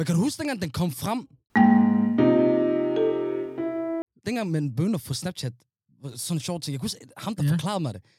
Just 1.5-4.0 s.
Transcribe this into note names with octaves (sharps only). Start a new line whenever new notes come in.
G#2 A#3 G5
C3 F3 D#4
A4
E4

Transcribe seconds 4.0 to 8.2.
Dengang man begyndte at få Snapchat, sådan en sjov ting. Jeg kunne huske, ham der Ja. forklarede mig det.